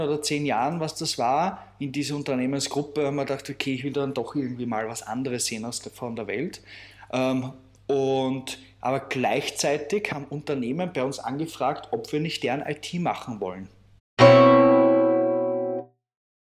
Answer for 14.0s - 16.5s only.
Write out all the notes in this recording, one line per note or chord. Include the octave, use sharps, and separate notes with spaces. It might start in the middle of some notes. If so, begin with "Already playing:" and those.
B2 C4 E4 C#5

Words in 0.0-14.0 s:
oder zehn Jahren, was das war, in dieser Unternehmensgruppe, haben wir gedacht, okay, ich will dann doch irgendwie mal was anderes sehen aus der, von der Welt. Ähm, und, aber gleichzeitig haben Unternehmen bei uns angefragt, ob wir nicht deren IT machen wollen.